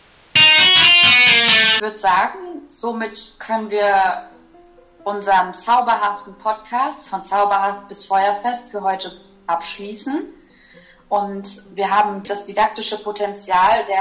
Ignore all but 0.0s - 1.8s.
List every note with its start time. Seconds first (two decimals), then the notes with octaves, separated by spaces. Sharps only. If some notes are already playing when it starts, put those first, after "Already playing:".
0.36 D#4
0.58 F#4
0.76 E4
0.81 F4
1.03 B3
1.27 A#3
1.49 A3